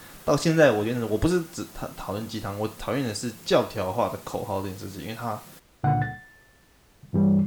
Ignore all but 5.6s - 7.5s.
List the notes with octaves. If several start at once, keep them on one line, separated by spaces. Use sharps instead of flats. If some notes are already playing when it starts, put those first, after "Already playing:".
C#2 A#2 D3 F#5
A6
G2 E3 G3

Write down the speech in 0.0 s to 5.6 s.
到现在我觉得我不是只讨讨论鸡汤，我讨厌的是教条化的口号这件事情，因为它